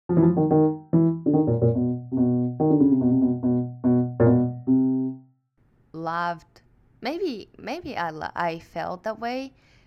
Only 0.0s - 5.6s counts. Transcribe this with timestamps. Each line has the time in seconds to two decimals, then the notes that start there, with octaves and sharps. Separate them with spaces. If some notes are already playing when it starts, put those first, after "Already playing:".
0.09 F3
0.17 E3
0.23 F3
0.37 D#3
0.51 D#3
0.93 E3
1.26 D3
1.33 D#3
1.47 A#2
1.62 A#2
1.75 B2
2.11 C3
2.17 B2
2.60 D#3
2.70 D3
2.80 C#3
2.91 C3
3.01 B2
3.11 C3
3.22 B2
3.43 B2
3.84 B2
4.20 A#2
4.26 B2
4.67 C3